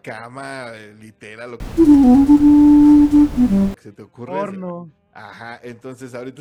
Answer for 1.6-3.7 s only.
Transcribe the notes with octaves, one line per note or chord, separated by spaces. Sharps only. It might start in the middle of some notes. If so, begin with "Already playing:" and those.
E4
D4
C#4
B3
C#4
D4
D4
D4
B3
G3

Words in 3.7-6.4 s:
que se te ocurre. Horno. Ajá, entonces ahorita